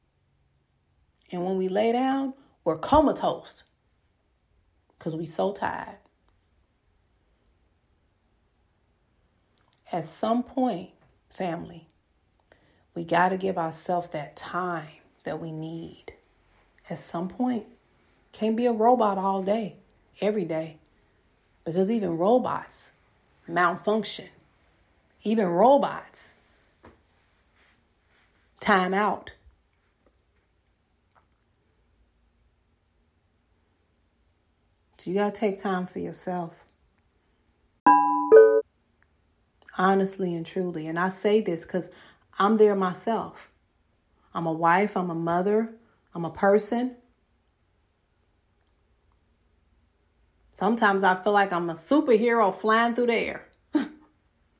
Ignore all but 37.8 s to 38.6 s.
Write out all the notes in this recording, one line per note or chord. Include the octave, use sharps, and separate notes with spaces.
D4 B5
A4 C#5